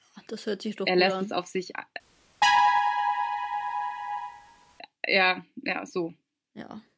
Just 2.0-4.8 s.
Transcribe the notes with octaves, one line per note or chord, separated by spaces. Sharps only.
G#5 A#5 B5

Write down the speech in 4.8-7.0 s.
ja, ja, so. Ja.